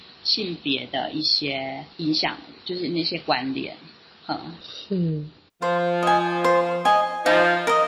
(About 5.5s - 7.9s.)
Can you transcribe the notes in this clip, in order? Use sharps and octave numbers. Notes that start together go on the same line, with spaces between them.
F3 C5
D#5 G#5
C5
D#5 G#5
F3 D#4
A#4 D#5